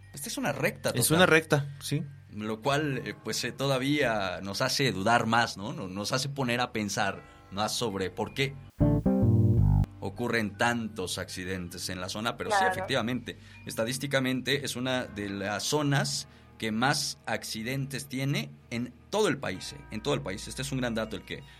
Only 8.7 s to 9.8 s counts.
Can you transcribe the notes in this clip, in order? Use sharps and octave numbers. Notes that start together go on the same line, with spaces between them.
A1 D3 A3 D4
G3 C4
G2 A#2
G1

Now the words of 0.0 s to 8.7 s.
esta es una recta. Es una recta, sí. Lo cual, pues todavía nos hace dudar más, ¿no? Nos hace poner a pensar más sobre por qué